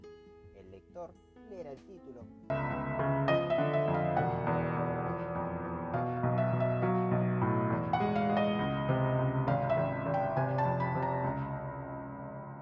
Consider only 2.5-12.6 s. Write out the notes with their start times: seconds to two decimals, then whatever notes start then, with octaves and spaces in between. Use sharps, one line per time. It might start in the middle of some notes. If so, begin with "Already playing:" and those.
Already playing: G1 C#2 E5
2.70 C#2
2.99 C#3
3.28 F3 D#5
3.50 E5
3.58 D3
3.73 E5
3.88 F2
3.94 F5
4.17 E1 F#5
4.47 E2
4.77 E2
5.06 F3
5.35 F2
5.65 F3
5.94 B2 F5
6.17 F5
6.23 B1
6.38 E5
6.52 B2
6.60 E5
6.82 F#3 F5
7.11 B1
7.41 A2
7.70 E2
7.93 F#5
8.00 G#3
8.16 F5
8.29 G#3
8.37 D#5
8.59 C#2
8.89 C3
9.18 C#2
9.47 G#1 F5
9.69 E5
9.77 G#1
10.06 G#1
10.14 G5
10.37 C3 G#5
10.58 A5
10.65 F2
10.80 B5
10.95 C3
11.02 A#5
11.24 C#2